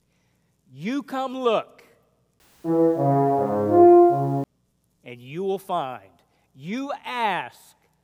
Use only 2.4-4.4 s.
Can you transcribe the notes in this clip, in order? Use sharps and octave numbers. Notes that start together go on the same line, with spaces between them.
E3
C#3
G#2
F4
C#3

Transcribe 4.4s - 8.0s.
and you will find. You ask,